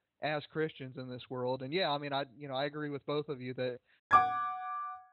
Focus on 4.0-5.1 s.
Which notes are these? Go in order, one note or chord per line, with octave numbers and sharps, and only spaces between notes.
F#5 D6 G#6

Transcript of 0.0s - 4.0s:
as Christians in this world. And yeah, I mean, I you know, I agree with both of you that